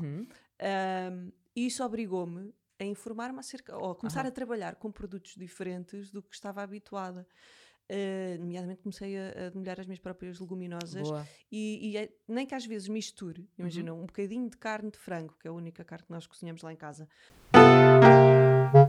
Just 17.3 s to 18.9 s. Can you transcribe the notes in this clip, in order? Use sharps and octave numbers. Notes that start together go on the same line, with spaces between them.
C3 B3 F4 A4
A#3 G4
C#3